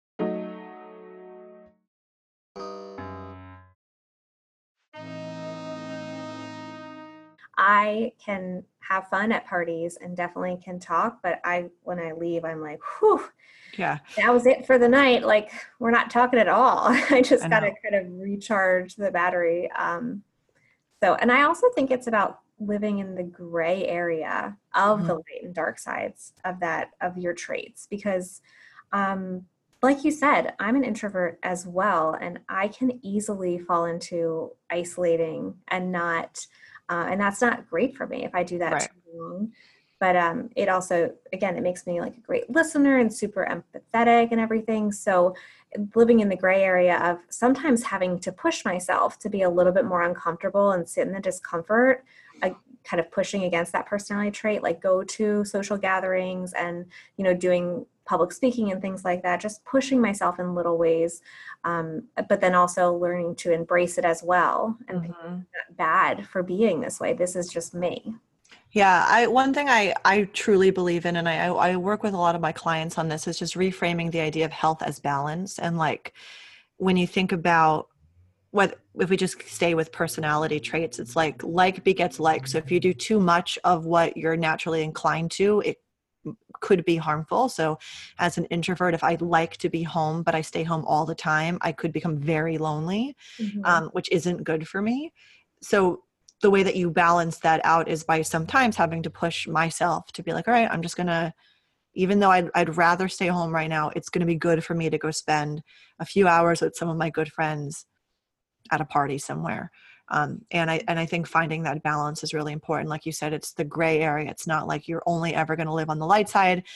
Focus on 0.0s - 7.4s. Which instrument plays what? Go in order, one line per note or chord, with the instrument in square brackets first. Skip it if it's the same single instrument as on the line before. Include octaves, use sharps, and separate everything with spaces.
[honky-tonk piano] F#3 A3 D#4
[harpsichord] G2 D#4
[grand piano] F#2
[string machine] A2 E3 E6 [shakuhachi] C4 [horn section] D#4 [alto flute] D#5